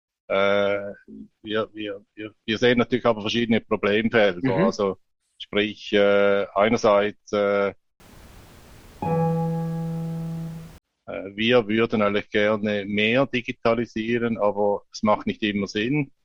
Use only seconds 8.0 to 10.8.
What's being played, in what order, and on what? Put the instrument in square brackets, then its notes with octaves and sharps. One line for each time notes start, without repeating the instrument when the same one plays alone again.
[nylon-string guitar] E3 G#5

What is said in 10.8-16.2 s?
äh, wir würden eigentlich gerne mehr digitalisieren, aber es macht nicht immer Sinn.